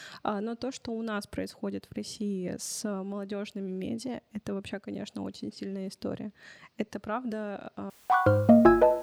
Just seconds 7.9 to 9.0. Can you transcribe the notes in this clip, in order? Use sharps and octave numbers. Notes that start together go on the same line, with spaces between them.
F#5 G5 B5 C#6 D6 F#6
G#2 C5 C6 F6
A#3 D#5
G1 F4 E5 G#5 E6 G#6
B4 D#5 A5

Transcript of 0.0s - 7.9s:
Но то, что у нас происходит в России с молодежными медиа, это вообще, конечно, очень сильная история. Это, правда,